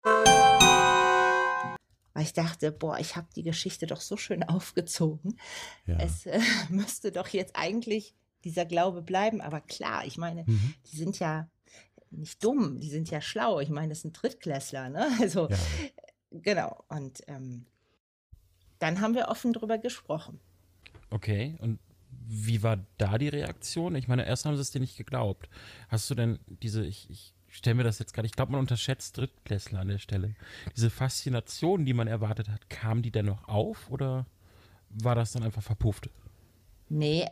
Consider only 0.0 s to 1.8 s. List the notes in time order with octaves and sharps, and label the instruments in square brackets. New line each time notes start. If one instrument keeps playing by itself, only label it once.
[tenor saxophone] A3 [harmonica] C5
[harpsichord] G5
[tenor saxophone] F#4 [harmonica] C5 G#5 B5 [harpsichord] D#6